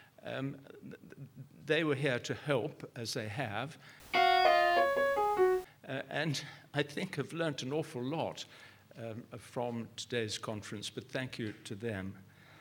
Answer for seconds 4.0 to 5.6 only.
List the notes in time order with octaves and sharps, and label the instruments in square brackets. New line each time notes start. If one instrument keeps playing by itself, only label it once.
[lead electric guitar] F#4 [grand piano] F5
[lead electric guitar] F4 [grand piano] D#5
[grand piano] C#5
C#5
G#4
F#4